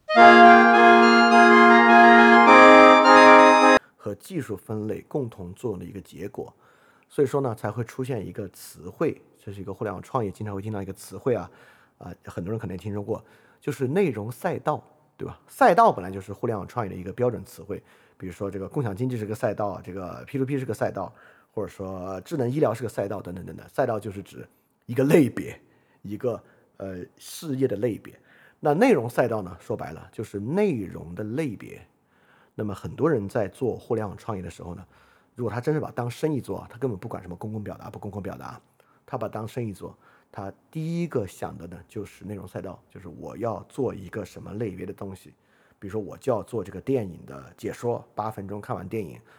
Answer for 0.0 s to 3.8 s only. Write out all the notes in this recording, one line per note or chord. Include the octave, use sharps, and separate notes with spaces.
D#5
A#3 F4 G#4 F5
G5
A#3 F4 G#4 G#5
F6
A#3 F4 G#4 D#6
C6
A#5
A#3 F4 G#4 G#5
A#5
G#5
C6
C4 D#4 G#4 D6
C4 D#4 G#4 F6
D#6
D6
D#6
C4 D#4 G#4